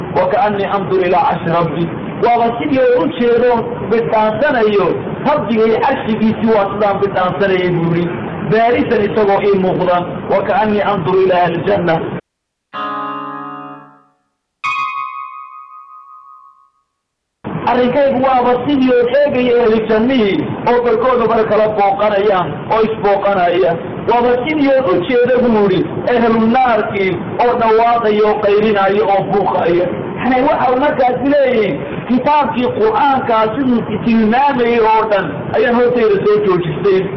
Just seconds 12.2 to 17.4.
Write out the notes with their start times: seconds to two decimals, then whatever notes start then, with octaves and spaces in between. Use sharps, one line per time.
12.74 D3 G#3 C#4
14.64 C6 C#6 D#6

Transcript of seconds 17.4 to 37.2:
arrinkaygu waaba sidii oo eegaya ehli jannihii oo barkooda mar kala booqanayaan oo isbooqanaya. Waaba sidii oo u jeeda buu idhi ehlu naarkii oo dhawaaqaya oo qaylinaya oo buuqaya yani waxau markaasi leeyihiin kitaabkii qur'aankaa siduu tilmaamayay oo dhan ayaan hortayda soo joojistay.